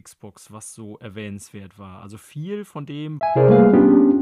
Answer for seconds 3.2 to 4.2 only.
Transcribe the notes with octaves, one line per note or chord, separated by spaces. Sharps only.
E5 G#5
C3 E4 G#4 A#4 C5 D5
G3 A3 A#3 G#4 B4 F5
B3 C#4 D4 F4 G4